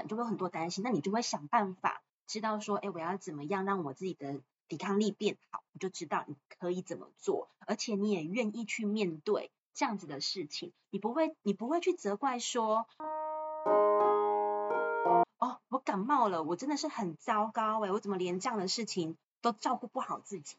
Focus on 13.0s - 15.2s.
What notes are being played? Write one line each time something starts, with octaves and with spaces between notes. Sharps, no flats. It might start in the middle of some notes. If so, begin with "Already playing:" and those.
Already playing: D#4 D#5
G#3 D#4
G#4
A#4
F3 A#3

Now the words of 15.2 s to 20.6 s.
哦，我感冒了，我真的是很糟糕诶，我怎么连这样的事情都照顾不好自己？